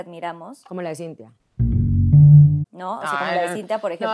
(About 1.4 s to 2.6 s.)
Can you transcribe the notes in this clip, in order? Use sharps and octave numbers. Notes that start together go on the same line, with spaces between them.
A#1
F#1
D3